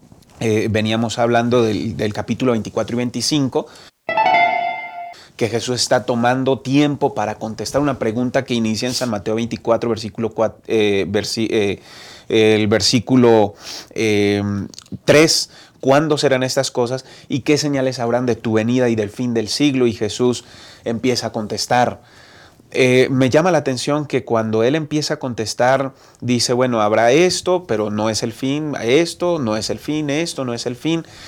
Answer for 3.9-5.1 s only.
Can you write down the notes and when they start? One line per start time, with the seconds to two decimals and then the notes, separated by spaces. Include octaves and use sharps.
4.09 E5
4.17 A5
4.26 F#5
4.34 F5